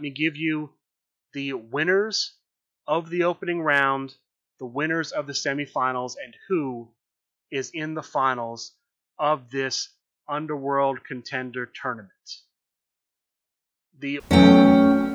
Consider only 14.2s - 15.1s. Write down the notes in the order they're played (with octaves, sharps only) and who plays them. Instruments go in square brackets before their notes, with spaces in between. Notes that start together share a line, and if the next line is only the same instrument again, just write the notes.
[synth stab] F#3 A3 B3 [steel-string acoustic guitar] C#4 G5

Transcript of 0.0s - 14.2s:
me give you the winners of the opening round, the winners of the semifinals, and who is in the finals of this Underworld Contender Tournament. The